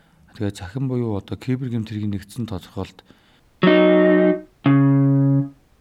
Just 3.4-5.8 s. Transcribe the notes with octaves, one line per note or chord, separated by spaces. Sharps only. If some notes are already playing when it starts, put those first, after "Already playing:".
F#3 D#4
C#3